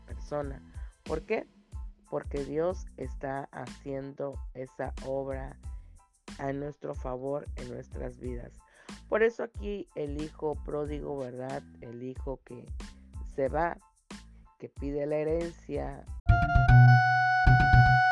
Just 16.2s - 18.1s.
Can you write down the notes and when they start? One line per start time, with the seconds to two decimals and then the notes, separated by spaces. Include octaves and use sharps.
16.29 A2 F5
16.42 D3
16.48 F5
16.55 C3
16.68 B2 F#5
16.87 F#5
17.46 C3 F#5
17.60 C#3
17.73 B2
17.86 C3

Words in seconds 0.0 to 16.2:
persona. ¿Por qué? Porque Dios está haciendo esa obra a nuestro favor en nuestras vidas. Por eso aquí el hijo pródigo, ¿verdad? El hijo que se va, que pide la herencia